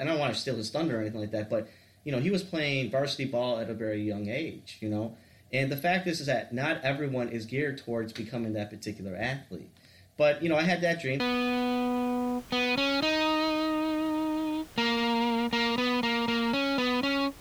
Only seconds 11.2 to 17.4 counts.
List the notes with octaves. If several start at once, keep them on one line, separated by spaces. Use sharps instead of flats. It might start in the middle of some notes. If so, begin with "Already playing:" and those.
Already playing: B3
B3
C#4
D#4
A#3
A#3
B3
A#3
A#3
C#4
B3
C#4